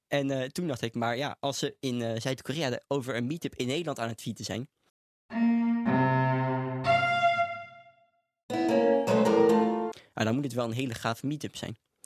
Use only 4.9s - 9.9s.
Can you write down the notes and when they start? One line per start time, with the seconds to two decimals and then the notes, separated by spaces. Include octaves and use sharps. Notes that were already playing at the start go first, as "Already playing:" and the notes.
5.30 A#3
5.86 C3
6.85 F5
8.50 B3 E4
8.69 A#3 C#4
9.07 F#3 G#3 A3 B4 C5 E5
9.25 E2 A2 G4 A#4
9.49 A3 F4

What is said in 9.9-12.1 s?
nou, dan moet het wel een hele gave meetup zijn.